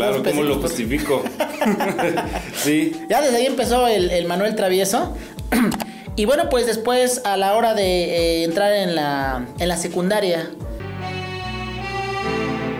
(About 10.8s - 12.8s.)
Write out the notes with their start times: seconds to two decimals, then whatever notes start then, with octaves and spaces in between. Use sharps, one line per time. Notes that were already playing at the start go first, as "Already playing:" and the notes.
Already playing: G1 G2 D3 F#3 G4
11.01 F#4
11.40 B1 A2 F#3
11.81 G4
12.21 D2 C3 E3 A3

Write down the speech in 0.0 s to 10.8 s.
Claro, ¿cómo lo justifico? sí. Ya desde ahí empezó el, el Manuel Travieso. y bueno, pues después a la hora de eh, entrar en la, en la secundaria,